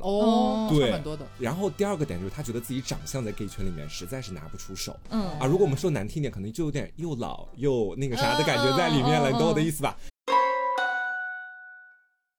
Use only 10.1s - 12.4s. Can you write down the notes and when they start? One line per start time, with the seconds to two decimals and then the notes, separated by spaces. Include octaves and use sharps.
10.28 C5 C#5 B5
10.78 F#5